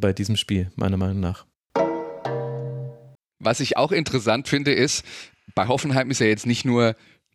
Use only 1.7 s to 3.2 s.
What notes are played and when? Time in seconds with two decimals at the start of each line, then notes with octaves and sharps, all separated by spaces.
1.76 C#4 E4 A#4
2.25 C3 D#3 G3 A#3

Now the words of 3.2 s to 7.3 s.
Was ich auch interessant finde, ist, bei Hoffenheim ist ja jetzt nicht nur